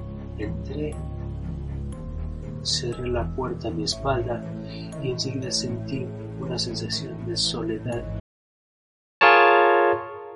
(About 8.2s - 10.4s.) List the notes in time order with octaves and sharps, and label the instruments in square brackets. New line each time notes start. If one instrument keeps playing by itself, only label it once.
[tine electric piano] F4 G#4 A#4 C#5 A5